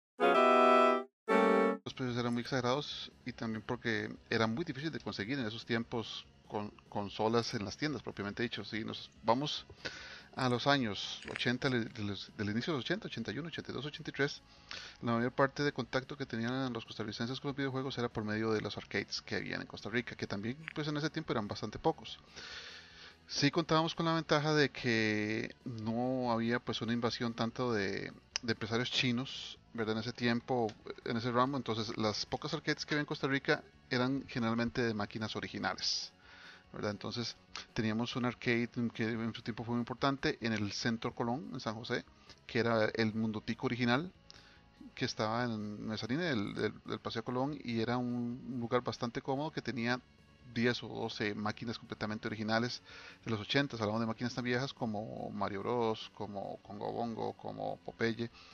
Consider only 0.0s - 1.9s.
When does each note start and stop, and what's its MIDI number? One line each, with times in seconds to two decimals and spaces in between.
0.21 0.33 54
0.21 0.33 59
0.21 0.33 61
0.21 0.33 65
0.21 0.33 68
0.35 0.97 59
0.35 0.97 64
0.35 0.97 66
0.35 0.97 67
0.35 0.97 75
0.35 0.97 76
1.29 1.70 55
1.29 1.70 57
1.29 1.70 58
1.29 1.70 61
1.29 1.70 67
1.29 1.70 69